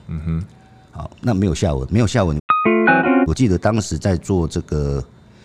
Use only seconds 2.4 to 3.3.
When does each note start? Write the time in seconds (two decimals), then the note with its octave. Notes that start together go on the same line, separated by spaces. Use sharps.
2.50 D#6
2.65 A3 F4
2.87 E3 F#3 C4 G#5 F#6
3.03 C4 C#4 F4 F#4